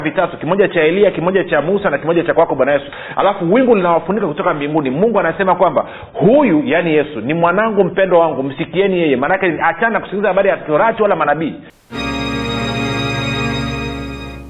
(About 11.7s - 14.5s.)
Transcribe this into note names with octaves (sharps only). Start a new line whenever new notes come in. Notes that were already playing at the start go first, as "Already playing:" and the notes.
C2 A#2 C#3 A#3 D#6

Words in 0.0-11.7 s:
vitatu kimoja cha eliya kimoja cha musa na kimoja cha kwako bwana yesu. Alafu wingu linawafunika kutoka mbinguni. Mungu anasema kwamba huyu yaani yesu ni mwanangu mpendo wangu msikieni yeye. Maanake achana kusikiliza habari ya torati wala manabii.